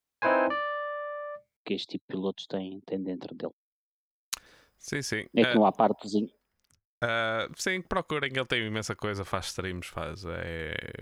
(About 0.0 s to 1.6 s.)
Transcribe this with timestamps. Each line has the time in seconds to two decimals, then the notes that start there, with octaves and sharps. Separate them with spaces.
0.22 C4 D#4 E4 B4 C5 G#5
0.50 D5